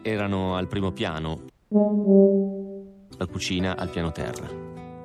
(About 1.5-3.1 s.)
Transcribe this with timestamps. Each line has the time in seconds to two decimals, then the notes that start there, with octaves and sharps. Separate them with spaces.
1.73 G#3
2.05 G3